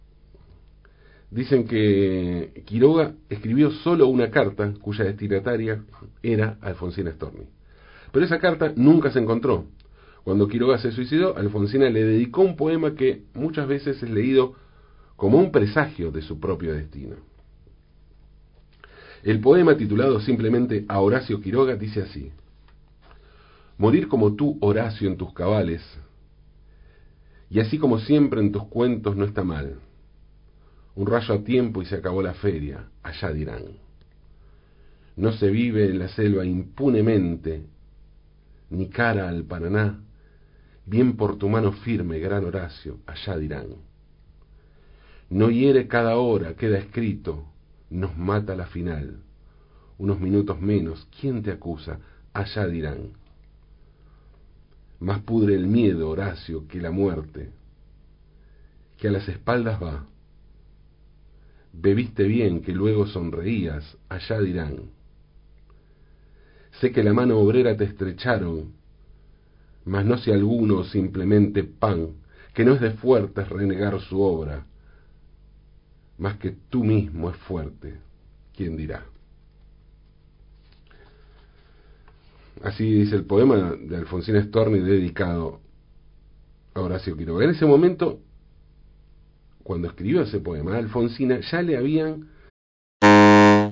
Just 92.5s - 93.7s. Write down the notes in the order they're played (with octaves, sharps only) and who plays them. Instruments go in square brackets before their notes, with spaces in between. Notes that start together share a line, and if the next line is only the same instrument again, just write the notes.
[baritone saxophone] G#2